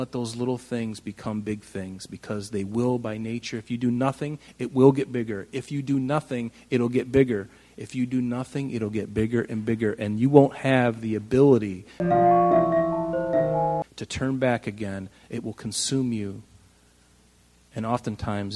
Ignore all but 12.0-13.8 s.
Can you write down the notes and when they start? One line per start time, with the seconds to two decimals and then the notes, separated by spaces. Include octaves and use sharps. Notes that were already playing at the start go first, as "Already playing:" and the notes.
Already playing: F3 D5
12.11 F3 F5
12.31 C#6
12.51 E3 E5
12.72 E5
12.92 A5
13.13 C5
13.33 D#3 E5
13.54 G#5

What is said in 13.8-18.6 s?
to turn back again. It will consume you, and oftentimes